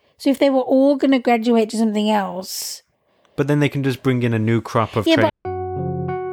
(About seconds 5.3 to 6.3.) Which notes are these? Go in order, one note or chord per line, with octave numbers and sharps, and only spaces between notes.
F#2 F#4 F#5
C#3 F3
F#4 F#5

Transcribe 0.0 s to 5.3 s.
So if they were all going to graduate to something else, But then they can just bring in a new crop of yeah. trainees.